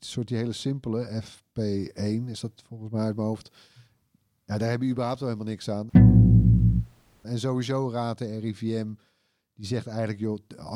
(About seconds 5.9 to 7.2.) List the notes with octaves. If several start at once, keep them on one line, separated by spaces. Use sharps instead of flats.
A#1 A2 F#3 B3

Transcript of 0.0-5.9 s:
Een soort die hele simpele FP1 is dat volgens mij uit mijn hoofd. Ja, daar hebben we überhaupt al helemaal niks aan.